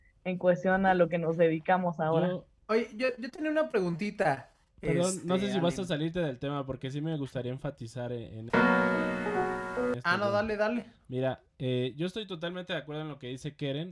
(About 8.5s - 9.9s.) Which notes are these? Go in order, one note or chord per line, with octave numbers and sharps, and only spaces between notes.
B2 F#3 A#3 B3
D#4
G#4
F#4
B3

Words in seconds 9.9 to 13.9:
esto. Ah, no, dale, dale. Mira, eh, yo estoy totalmente de acuerdo en lo que dice Keren.